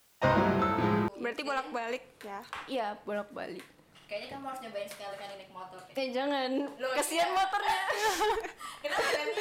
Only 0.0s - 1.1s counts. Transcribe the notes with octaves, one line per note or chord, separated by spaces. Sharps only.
C2 G2 C5 D#5 A#5
F#3 G3 A3 E4
A4 E6
A2 F3 G#3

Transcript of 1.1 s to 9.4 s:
Berarti bolak-balik ya. Iya bolak balik. Kayaknya kamu harus nyobain sekali kali naik motor. Eh jangan, Loh, kasihan iya. motornya. Kenapa